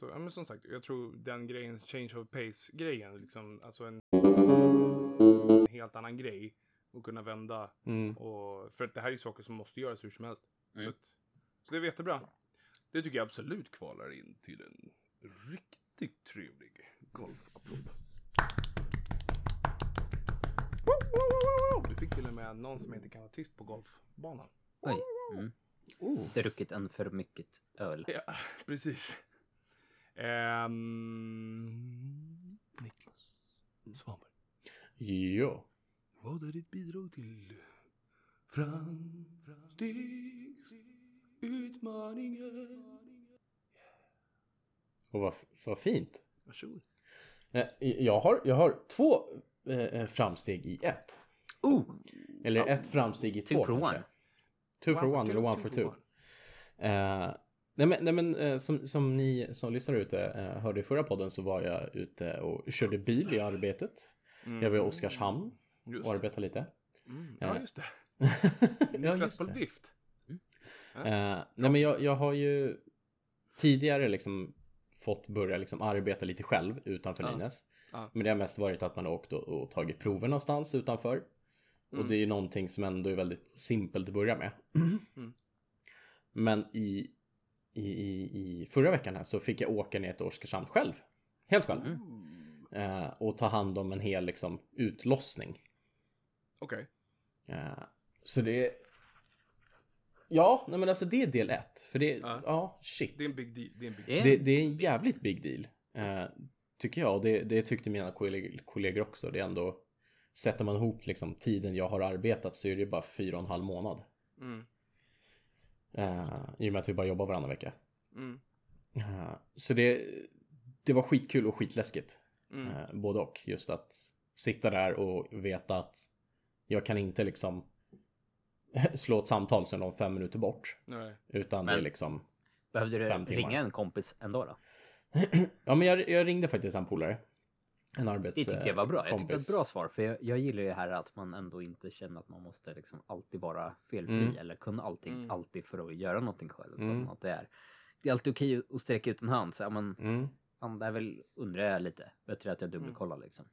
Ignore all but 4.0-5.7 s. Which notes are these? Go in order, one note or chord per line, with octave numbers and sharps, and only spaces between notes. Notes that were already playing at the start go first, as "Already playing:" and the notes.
F#2
G2
G2
C#3
A2
A2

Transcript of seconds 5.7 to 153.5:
helt annan grej. Och kunna vända. Och, för att det här är saker som måste göras hur som helst. Så, att, så det är jättebra. Det tycker jag absolut kvalar in till en riktigt trevlig golfapplåd. Du fick till och med någon som inte kan vara tyst på golfbanan. Oj. Mm. Druckit en för mycket öl. Ja, precis. Ehm, Niklas Svanberg. Ja. Vad är ditt bidrag till framsteg, utmaningar? Och vad, vad fint. Varsågod. Eh, Jag har, jag har två eh, framsteg i ett. Oh! Eller ett framsteg i två Two for kanske. one. Two for One one two, eller one two for two. one. Eh, nej men, nej, men eh, som, som ni som lyssnar ute eh, hörde i förra podden så var jag ute och körde bil i arbetet. Jag var i Oskarshamn Mm. Just och det. arbetade lite. Ja, just det. Ja, Niklas just på det. drift. Eh, nej men jag, jag har ju tidigare liksom fått börja liksom arbeta lite själv utanför Nynäs. Ja. Men det har mest varit att man har åkt och, och tagit prover någonstans utanför. Och det är ju någonting som ändå är väldigt simpelt att börja med. Men i, i, i, förra veckan här så fick jag åka ner till Oskarshamn själv. Helt själv. Eh, och ta hand om en hel liksom, utlossning. Okej. Eh, så det. Ja, nej men alltså det är del ett. För det, Ja. ja, shit. Det är en big deal. Det är en big är Det, det är en jävligt big deal. Eh, tycker jag. Och det, det tyckte mina kollegor, kollegor också. Det är ändå... Sätter man ihop liksom tiden jag har arbetat så är det bara fyra och en halv månad. Eh, I och med att vi bara jobbar varannan vecka. Eh, så det, det var skitkul och skitläskigt. Eh, både och. Just att sitta där och veta att jag kan inte liksom slå ett samtal som är de fem minuter bort. Nej. Utan det är Men- liksom... Behövde du Fem timmar. ringa en kompis ändå då? Ja, men jag, jag ringde faktiskt en polare. En arbets... Det tyckte jag var bra. Jag tyckte det var kompis. ett bra svar. För jag, jag gillar ju det här att man ändå inte känner att man måste liksom alltid vara felfri Mm. eller kunna allting alltid för att göra någonting själv. Utan att det är, det är alltid okej att sträcka ut en hand. Så, ja, men, Mm. fan, där väl undrar jag lite. Bättre att jag dubbelkollar liksom.